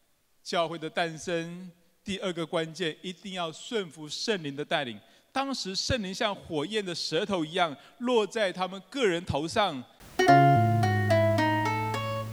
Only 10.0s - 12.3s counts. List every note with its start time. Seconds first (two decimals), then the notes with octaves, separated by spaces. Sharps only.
10.19 F#4
10.28 C#3 F4
10.56 A2
10.83 G#2 F#4
11.10 E4
11.38 A2 D#4
11.65 A4
11.94 C#5